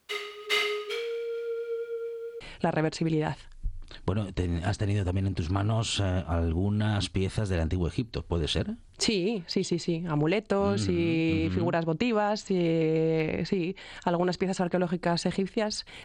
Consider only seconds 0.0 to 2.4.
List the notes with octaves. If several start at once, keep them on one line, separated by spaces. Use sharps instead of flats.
G#4
G#4
A#4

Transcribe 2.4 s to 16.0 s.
la reversibilidad. Bueno, te- has tenido también en tus manos eh, algunas piezas del antiguo Egipto, ¿puede ser? Sí, sí, sí, sí. Amuletos y Ujú, figuras votivas, y, sí. Algunas piezas arqueológicas egipcias